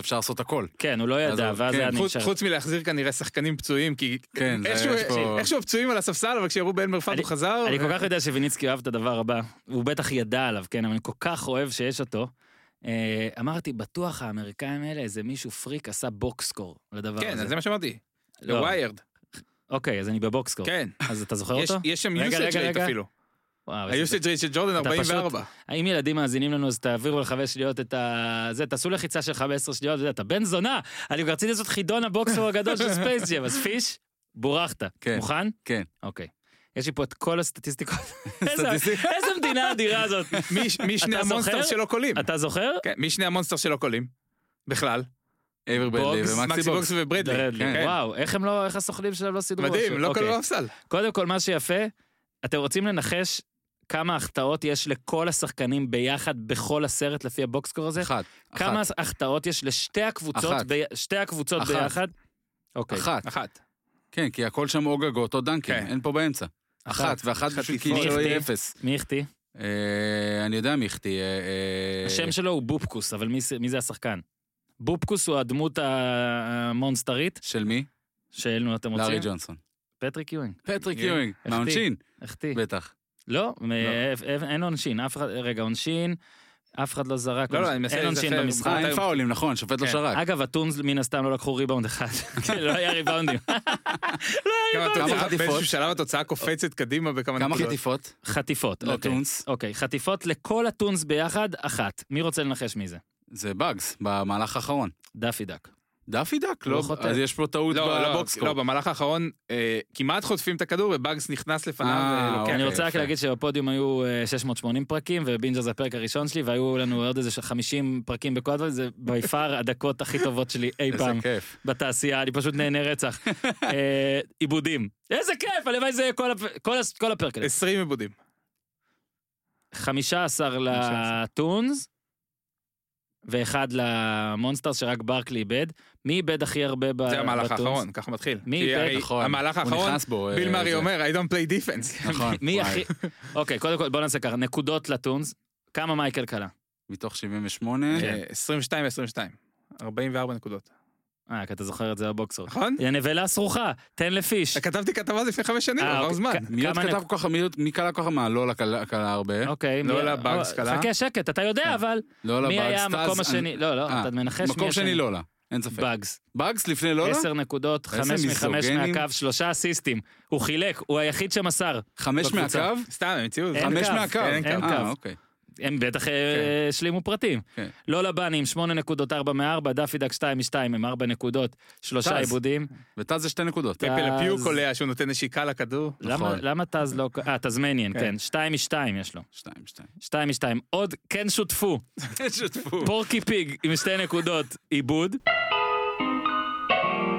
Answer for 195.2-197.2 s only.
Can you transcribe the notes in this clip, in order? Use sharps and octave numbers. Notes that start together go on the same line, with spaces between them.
E5 F5 F6
G#4 B4 A5 B5 D#6
C4 D#4
D#6 F#6
C5 C#5 D#5 E5 F#5
F3 G3 A#3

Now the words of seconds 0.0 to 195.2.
אפשר לעשות הכל. כן, הוא לא ידע, הוא- ואז כן, היה חוץ, נשאר. חוץ מלהחזיר כנראה שחקנים פצועים כי כן, זה איכשהו, פה- איכשהו הפצועים על הספסל אבל כשירו באלמר פאד אני- הוא חזר. אני ו- כל כך יודע שוויניצקי אוהב את הדבר הבא, הוא בטח ידע עליו, כן, אבל אני כל כך אוהב שיש אותו. אה, אמרתי, בטוח האמריקאים האלה, איזה מישהו פריק עשה box score לדבר כן, הזה. אז זה מה שאמרתי. לא. אוקיי, אז אני ב box score. כן. אז אתה זוכר יש- אותו? יש שם usage rate. אפילו. ה-usage rate של ג'ורדן אתה פשוט- 44. האם ילדים מאזינים לנו אז תעבירו לחמש שניות את ה... זה, תעשו לחיצה של 15 שניות, אתה בן זונה, אני רציתי לעשות חידון ה box score הגדול של ספייס ג'ם, אז פיש, בורכת. כן. מוכן? כן. אוקיי. יש לי פה את כל הסטטיסטיקות. איזה- מדינה אדירה הזאת. מי מי שני המונסטר? שלא קולים? אתה זוכר? כן, מי שני המונסטר שלא קולים? בכלל. אייבר ברדלי ומקסי מקסי בוקס. בוקס וברדלי. ברדלי. כן. וואו, איך הם לא, איך הסוכנים שלהם לא סידרו מדהים? לא אוקיי. קלעו אף סל. קודם כל, מה שיפה, אתם רוצים לנחש כמה החטאות יש לכל השחקנים ביחד בכל הסרט לפי ה box score הזה? אחת. כמה אחת. החטאות יש לשתי הקבוצות, אחת. ב... שתי הקבוצות אחת. ביחד? אוקיי. אחת. אחת. כן, כי הכל שם או גגות או דנקים, כן. אין פה באמצע. אחת, ואחת חטיפות. כאילו שלא יהיה? אפס. מי החטיא? אה, אני יודע מי החטיא. אה, אה, השם שלו הוא בופקוס, אבל מי, זה- השחקן? בופקוס הוא הדמות המונסטרית של מי? של, נו, אתם רוצים? לארי ג'ונסון. פטריק יואינג. פטריק יואינג. מהעונשין, החטיא. בטח. לא, אין- אין עונשין, אף אחד, רגע, עונשין, אף אחד לא זרק, לא, לא, אני מנסה אין עונשין להיזכר. במשחק. אין פאולים, נכון, שופט לא כן. שרק. אגב, הטונס מן הסתם לא לקחו ריבאונד אחד, כן, לא היה ריבאונדים. כמה התוצאה- חטיפות? באיזשהו שלב התוצאה קופצת קדימה בכמה כמה נקודות. חטיפות? חטיפות, אוקיי. לטונס. אוקיי, חטיפות לכל הטונס ביחד, אחת. מי רוצה לנחש מי זה? זה באגס, במהלך האחרון. דאפי דק. דאפי הוא לא לא, חוטף. אז יש פה טעות לא, לא, ב box score. לא, במהלך האחרון אה, כמעט חוטפים את הכדור ובאגס נכנס לפניו אה, ולוקח. אוקיי. אני רוצה רק. להגיד שבפודיום היו אה, 680 פרקים ובינג'ר זה הפרק הראשון שלי והיו לנו עוד איזה 50 פרקים בכל הדבר זה by far הדקות הכי טובות שלי אי פעם. בתעשייה אני פשוט נהנה רצח. אה, עיבודים איזה כיף הלוואי זה יהיה כל הפ- כל הס- כל הפרק הזה. 20 עיבודים. 15 לטונס ואחד למונסטרס שרק ברקלי איבד מי איבד הכי הרבה ב- זה המהלך בטונס? האחרון, ככה מתחיל. מי איבד? נכון. המהלך האחרון, ביל אה, מארי זה. אומר, I don't play defense. נכון. מי. הכי אוקיי קודם כל בוא נעשה ככה נקודות לטונס כמה מייקל קלה. מתוך 78. כן. אה, 22 22. 44 נקודות. אה כי אתה זוכר את זה בבוקסור. נכון? יא נבלה סרוחה תן לפיש. כתבתי כתבה לפני חמש שנים, אה, עבר אוקיי. זמן. מי עוד כתב כל כך, מי עוד- מי קלה כל כך מה? לא לקלה קלה הרבה. אוקיי. לא מי- לבאגס או, קלה. חכה שקט אתה יודע אבל לא מי לבאגס. היה טאז, המקום השני לא לא אה, אתה מנחש מי מקום השני. שני לולה, אין ספק. באגס. באגס לפני לולה? עשר נקודות, חמש מחמש. מהקו, שלושה אסיסטים. הוא חילק, הוא היחיד שמסר. חמש. מהקו? סתם, הם המציאו את זה. אין חמש קו, מהקו. אין אין אה, קו. אוקיי. הם בטח אה, השלימו פרטים. כן. לא לבנים, שמונה נקודות, ארבע מארבע, דאפי דק שתיים משתיים, הם ארבע נקודות, שלושה טז. עיבודים. וטאז זה שתי נקודות. פפה לפיו אז- קולע שהוא נותן נשיקה לכדור. למה- נכון. למה טז לא... אה, טזמניאן, כן. כן. שתיים משתיים יש לו. שתיים, שתיים. שתיים משתיים. עוד כן שותפו. שותפו. פורקי פיג עם שתי נקודות, עיבוד.